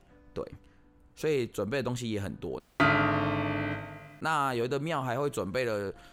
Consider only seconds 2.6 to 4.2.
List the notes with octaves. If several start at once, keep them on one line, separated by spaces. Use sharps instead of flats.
G#1 D3 E5 D#6 F6 B6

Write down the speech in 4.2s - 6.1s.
那有的庙还会准备了